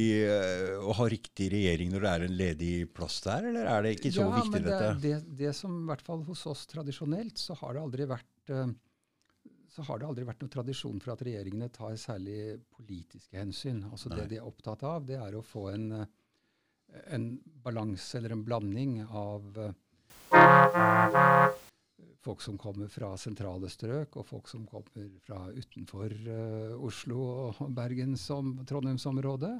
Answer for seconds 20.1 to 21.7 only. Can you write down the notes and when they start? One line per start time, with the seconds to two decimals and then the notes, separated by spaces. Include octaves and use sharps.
20.33 C#3 F3 D#4 F4
20.73 A2 F3
21.13 C#3 F3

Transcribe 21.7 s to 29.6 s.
folk som kommer fra sentrale strøk, og folk som kommer fra utenfor uh, Oslo og Bergen som Trondheimsområdet.